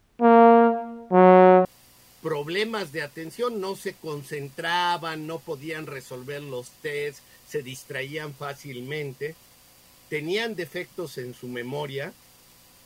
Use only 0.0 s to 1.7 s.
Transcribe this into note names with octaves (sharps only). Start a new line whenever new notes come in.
A#3
F#3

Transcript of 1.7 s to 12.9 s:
problemas de atención, no se concentraban, no podían resolver los tests, se distraían fácilmente, tenían defectos en su memoria.